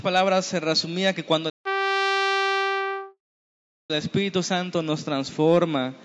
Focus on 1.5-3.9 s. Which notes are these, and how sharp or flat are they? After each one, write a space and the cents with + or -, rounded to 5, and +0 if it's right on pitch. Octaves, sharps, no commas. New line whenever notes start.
G4 -5